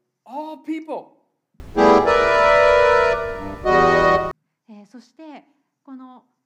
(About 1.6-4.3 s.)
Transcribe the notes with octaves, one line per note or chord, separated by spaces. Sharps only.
G3 A3 B3 E4 G4 G#4
A#4 B4 D5 E5
G2
E2 G3 F#4 D#5